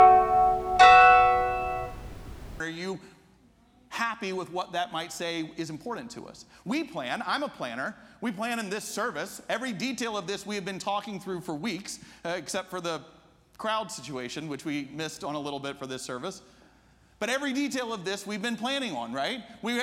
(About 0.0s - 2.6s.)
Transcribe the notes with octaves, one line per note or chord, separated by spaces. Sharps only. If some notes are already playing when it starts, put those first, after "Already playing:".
Already playing: A3 F#4
F#4 B4 E5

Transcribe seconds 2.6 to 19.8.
are you happy with what that might say is important to us. We plan, I'm a planner, we plan in this service. Every detail of this we have been talking through for weeks, uh, except for the crowd situation, which we missed on a little bit for this service. But every detail of this we've been planning on, right? We,